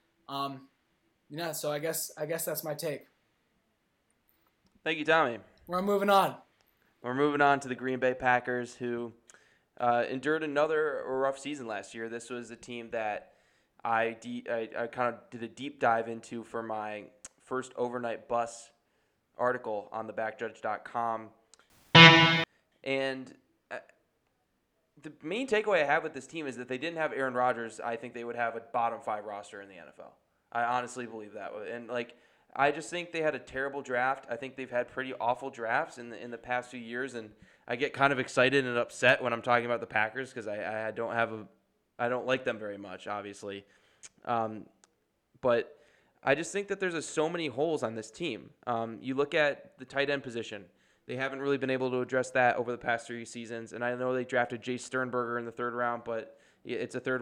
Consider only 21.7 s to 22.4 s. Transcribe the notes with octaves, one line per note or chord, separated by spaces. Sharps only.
E3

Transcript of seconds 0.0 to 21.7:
Um, yeah, so I guess I guess that's my take. Thank you, Tommy. We're moving on. We're moving on to the Green Bay Packers, who uh, endured another rough season last year. This was a team that I, de- I, I kind of did a deep dive into for my first overnight bus article on thebackjudge.com.